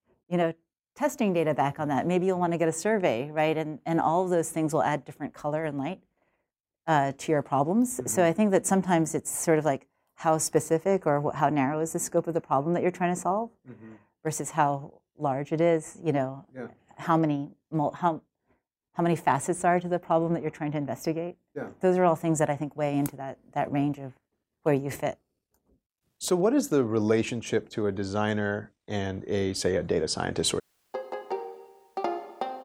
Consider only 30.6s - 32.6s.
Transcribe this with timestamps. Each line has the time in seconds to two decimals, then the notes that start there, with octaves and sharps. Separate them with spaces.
30.94 G#4 C5
31.12 G#4 C5
31.30 G4 A#4
31.97 G4
32.04 F4 G#4
32.41 C4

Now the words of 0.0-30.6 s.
you know, testing data back on that. Maybe you'll want to get a survey, right? And, and all of those things will add different color and light uh, to your problems. So I think that sometimes it's sort of like how specific or how narrow is the scope of the problem that you're trying to solve versus how large it is, you know, Yeah. how many how how many facets are to the problem that you're trying to investigate. Yeah. Those are all things that I think weigh into that that range of where you fit. So, what is the relationship to a designer and a, say, a data scientist or